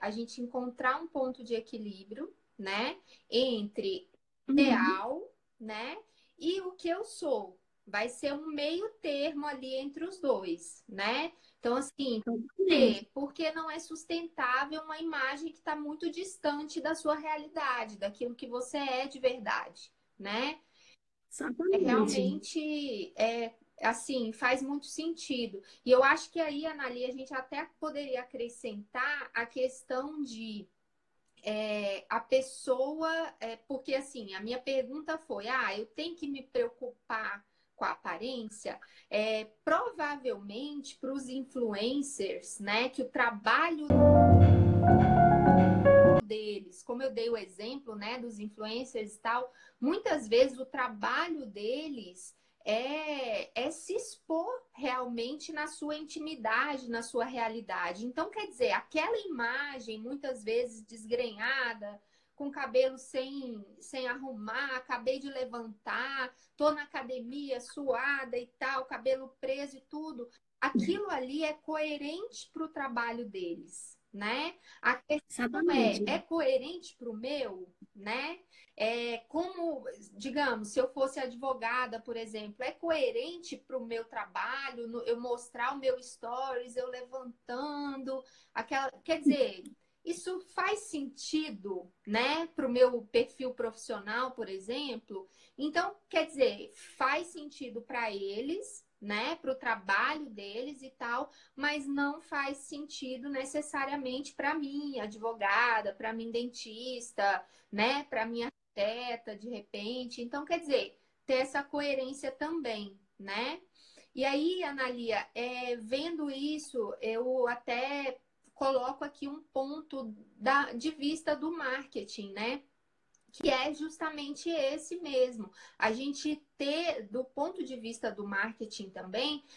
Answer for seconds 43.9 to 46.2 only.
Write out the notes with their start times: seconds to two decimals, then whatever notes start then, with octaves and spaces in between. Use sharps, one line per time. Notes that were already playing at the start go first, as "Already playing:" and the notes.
Already playing: F#1 F2 F3 B3 D4
44.00 D5
44.15 F5
44.29 G#1 G#2 F3
44.83 F5
44.87 C#2 C#3 F3 A3 F#5
45.02 F#5
45.16 F5
45.31 G#5
45.46 G#2 F#3 C#4 F#5
45.85 C#5
46.04 D3 F3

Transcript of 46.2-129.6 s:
deles, como eu dei o exemplo, né, dos influencers e tal, muitas vezes o trabalho deles é, é se expor realmente na sua intimidade, na sua realidade. Então, quer dizer, aquela imagem, muitas vezes desgrenhada, com cabelo sem, sem arrumar, acabei de levantar, tô na academia suada e tal, cabelo preso e tudo. Aquilo ali é coerente para o trabalho deles, né? A questão é, Exatamente. é coerente para o meu, né? É como, digamos, se eu fosse advogada, por exemplo, é coerente para o meu trabalho, no- eu mostrar o meu stories, eu levantando, aquela, quer dizer, isso faz sentido, né, para o meu perfil profissional, por exemplo. Então, quer dizer, faz sentido para eles, né, para o trabalho deles e tal, mas não faz sentido necessariamente para mim, advogada, para mim, dentista, né, para mim, arquiteta, de repente. Então, quer dizer, ter essa coerência também, né? E aí, Analia, é, vendo isso, eu até coloco aqui um ponto da, de vista do marketing, né? Que é justamente esse mesmo. A gente ter, do ponto de vista do marketing também,